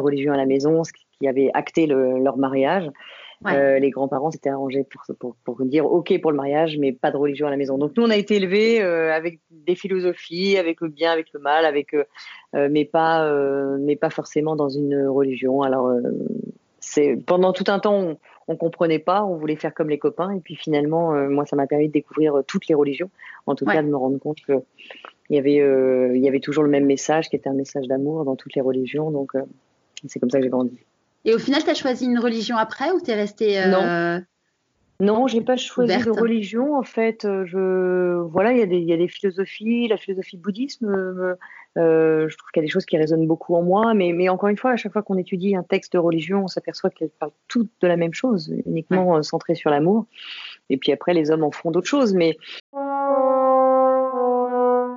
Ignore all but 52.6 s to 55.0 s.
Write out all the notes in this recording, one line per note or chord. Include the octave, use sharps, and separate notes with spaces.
C#4
C4
B3
B3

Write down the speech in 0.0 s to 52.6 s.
religion à la maison, ce qui avait acté le, leur mariage. Euh, les grands-parents s'étaient arrangés pour, pour, pour, dire OK pour le mariage, mais pas de religion à la maison. Donc nous, on a été élevés euh, avec des philosophies, avec le bien, avec le mal, avec euh, mais pas mais pas forcément dans une religion. Alors c'est pendant tout un temps, on, on, comprenait pas, on voulait faire comme les copains, et puis finalement, moi, ça m'a permis de découvrir toutes les religions. En tout cas, de me rendre compte que il y avait il y avait toujours le même message, qui était un message d'amour dans toutes les religions. Donc c'est comme ça que j'ai grandi. Et au final, tu as choisi une religion après ou tu es resté. Euh... Non. Non, j'ai pas choisi de religion. En fait, euh, je voilà, il y, a des, il y a des philosophies, la philosophie bouddhisme. Euh, euh, je trouve qu'il y a des choses qui résonnent beaucoup en moi, mais, mais encore une fois, à chaque fois qu'on étudie un texte de religion, on s'aperçoit qu'elles parlent toutes de la même chose, uniquement ouais. centrées sur l'amour. Et puis après, les hommes en font d'autres choses, mais